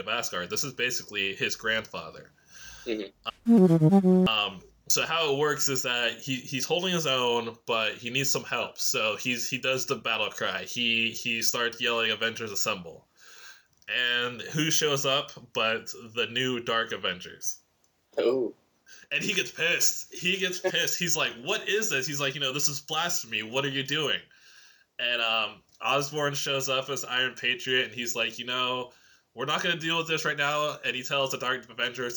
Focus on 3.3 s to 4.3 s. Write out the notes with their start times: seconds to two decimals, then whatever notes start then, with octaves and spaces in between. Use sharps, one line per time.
3.47 A#3
3.58 F#3
3.68 E3
3.80 D#3
3.90 G3
4.03 F#3